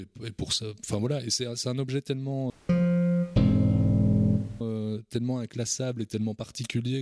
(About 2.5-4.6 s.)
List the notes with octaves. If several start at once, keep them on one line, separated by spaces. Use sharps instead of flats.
F3
E1 G#2 G3 C4